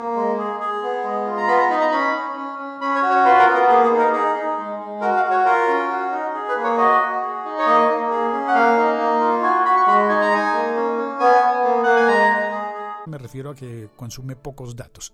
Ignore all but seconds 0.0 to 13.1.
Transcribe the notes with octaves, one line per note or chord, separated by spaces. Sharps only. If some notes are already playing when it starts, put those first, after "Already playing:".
Already playing: A#3
G#3
G#4
G#4
B3
G#3
F4
A#5
B3 B5
A#5
D#4 B5
A#5
C#4 B5
C#4
C#4
C#4
C#4 B5
C#5
F#4
C#5
F4 B4
A#4
B3
A#4
A#3 G#4
G#4
D#4
A#4
D#4 G#4
D#4
G#3
G#3
F#4 A#4
F5
F#4
C#5
F4 A#4
C#4
F#4
D#4
G#4
B4
A#3
C#5
F#4 D#5
F#4
G#4
D#4
C#5
A#3 D#5
A#3
G#4
C#4
F#5
A#3 F5
D#4
A#3
F4
F#4 G#5
F#4 B5
C#6
G#3 B5
D#4 G#5
A#5
D#4 G#5
A#3
C#4
C#4
B3 G#5
B3
A#3
A#3 F#5
G#5
G#3 A#5
G#3
G#4
G#4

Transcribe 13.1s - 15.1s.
me refiero a que consume pocos datos,